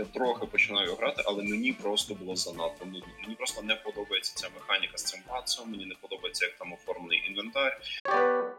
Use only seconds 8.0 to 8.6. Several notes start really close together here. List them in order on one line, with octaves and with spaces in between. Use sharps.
C#5 G4 D5 B3 B4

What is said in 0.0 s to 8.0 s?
Я трохи починаю грати, але мені просто було занадто нудно. Мені просто не подобається ця механіка з цим пацом. Мені не подобається, як там оформлений інвентар.